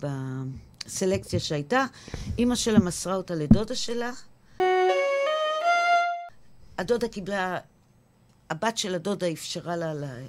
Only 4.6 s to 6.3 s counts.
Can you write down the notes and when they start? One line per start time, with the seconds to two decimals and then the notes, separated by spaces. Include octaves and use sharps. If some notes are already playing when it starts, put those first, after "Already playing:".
Already playing: F#4
4.90 C#5
5.26 D#5
5.63 F5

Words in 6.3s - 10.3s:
הדודה קיבלה... הבת של הדודה אפשרה לה